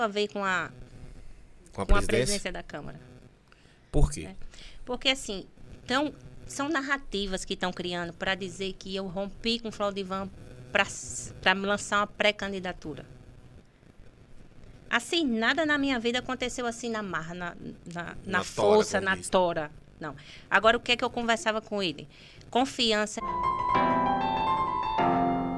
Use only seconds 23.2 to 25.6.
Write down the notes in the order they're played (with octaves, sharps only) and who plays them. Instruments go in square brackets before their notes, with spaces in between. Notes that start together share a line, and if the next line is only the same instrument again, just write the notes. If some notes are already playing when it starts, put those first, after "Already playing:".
Already playing: [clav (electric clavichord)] G2 F3 A3 [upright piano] C6
[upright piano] B5
C6
B5
C6
[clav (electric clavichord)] E2 B2 G3 C4 E4 [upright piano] B5
[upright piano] B5
G5
A5
A5
C6
C6
B5
A5
[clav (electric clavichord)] G1 F2 C3 [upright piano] F5
[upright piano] F5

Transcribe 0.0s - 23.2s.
a ver com a, com a, com a presidência da Câmara. Por quê? É. Porque, assim, então, são narrativas que estão criando para dizer que eu rompi com o Flaudivan para me lançar uma pré-candidatura. Assim, nada na minha vida aconteceu assim na marra, na, na, na, na força, tora, na tora. Não. Agora, o que é que eu conversava com ele? Confiança